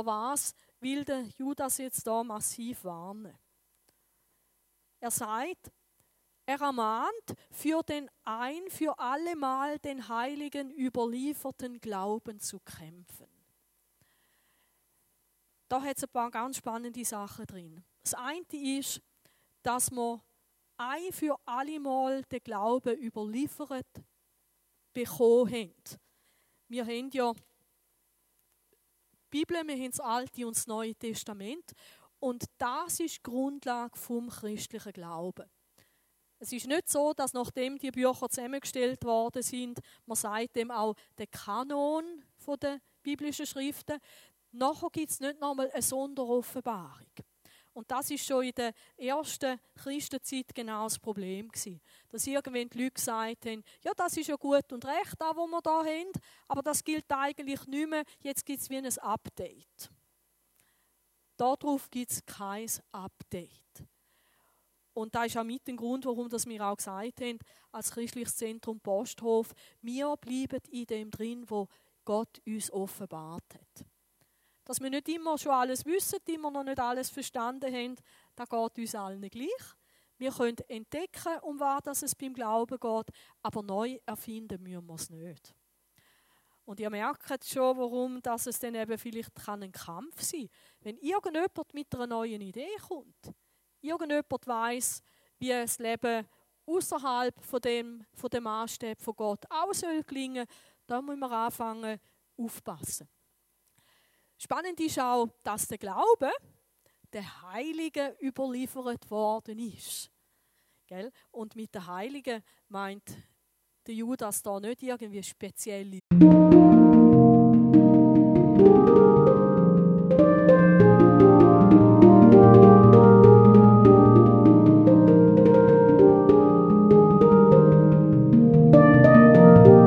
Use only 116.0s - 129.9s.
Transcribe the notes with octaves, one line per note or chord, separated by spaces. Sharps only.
F3
D#4
D#4
D#4 F4
A#3
A#3
C3
C3
A#3
G3 D#4
D#4
D#4
D3 F4
G3 G4
G#4
C4
A#4
G3 G#4
D3
C5
G3
F3
F3
F3
C5
D#4 D5
F3
C5
F3
A#2 G#4
D4 F4
D4 G4
D4 F4
G3
D#4
A#2
G3 F4
A#3
G4
A#2
G4
G3 G#4
A#2
A#4
G3
A#2 G#4
G#3
G#4
A#2
D4 G4
A#2
F4
D4
F3 D#4
D3 D#4
F3 C5
F3 A#4
G#3
C5
D3 A#4
C5
D3 A#4
D4
G4
D3
D4 G#4
F3
G#3
D#3 G#4
G3
A#4
G3
D#3 C5
D#3
D#3
C3
A#3
D#3
D4 D5
C3
D#5
A#3
F3 A#4
A#2
G4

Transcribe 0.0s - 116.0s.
was will der Judas jetzt da massiv warnen. Er sagt, er ermahnt, für den ein für allemal den Heiligen überlieferten Glauben zu kämpfen da hat es ein paar ganz spannende Sachen drin. Das eine ist, dass wir ein für alle Mal den Glauben überliefert bekommen haben. Wir haben ja die Bibel, wir haben das Alte und das Neue Testament und das ist die Grundlage vom christlichen Glauben. Es ist nicht so, dass nachdem die Bücher zusammengestellt worden sind, man sagt dem auch der Kanon der biblischen Schriften, Nachher gibt es nicht nochmal eine Sonderoffenbarung. Und das ist schon in der ersten Christenzeit genau das Problem gewesen. Dass irgendwann die Leute gesagt haben, ja, das ist ja gut und recht, da, wo wir da haben, aber das gilt eigentlich nicht mehr, jetzt gibt es wie ein Update. Darauf gibt es kein Update. Und da ist auch mit dem Grund, warum wir auch gesagt haben, als christliches Zentrum Posthof, wir bleiben in dem drin, wo Gott uns offenbart hat. Dass wir nicht immer schon alles wissen, immer noch nicht alles verstanden haben, das geht uns allen gleich. Wir können entdecken, um was es beim Glauben geht, aber neu erfinden müssen wir es nicht. Und ihr merkt schon, warum dass es dann eben vielleicht ein Kampf sein kann. Wenn irgendjemand mit einer neuen Idee kommt, irgendjemand weiß, wie das Leben außerhalb von dem, von dem Maßstab von Gott auch soll gelingen, dann muss man anfangen, aufpassen. Spannend ist auch, dass der Glaube der Heiligen überliefert worden ist. Gell? Und mit der Heiligen meint der Judas da nicht irgendwie spezielle